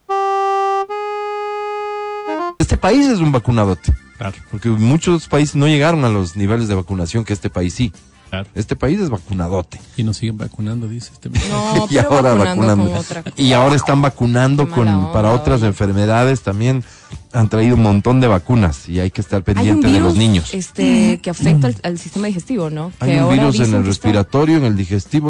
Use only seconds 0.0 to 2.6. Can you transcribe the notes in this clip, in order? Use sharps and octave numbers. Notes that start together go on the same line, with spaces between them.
G4
G#4
D#4
F4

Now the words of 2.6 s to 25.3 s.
Este país es un vacunadote. Claro, Porque muchos países no llegaron a los niveles de vacunación que este país sí. Claro. Este país es vacunadote. Y nos siguen vacunando, dice este. No, y ahora vacunando. Y ahora están vacunando con para otras oye. enfermedades también. Han traído un montón de vacunas y hay que estar pendiente de virus los niños. este, que afecta al, al sistema digestivo, ¿no? Hay que un ahora virus en el está- respiratorio, en el digestivo.